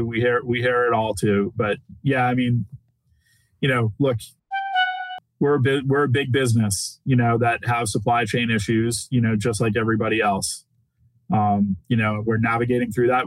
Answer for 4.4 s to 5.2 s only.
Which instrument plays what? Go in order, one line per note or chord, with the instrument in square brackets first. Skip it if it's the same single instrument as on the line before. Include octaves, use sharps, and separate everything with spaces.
[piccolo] G5
F#5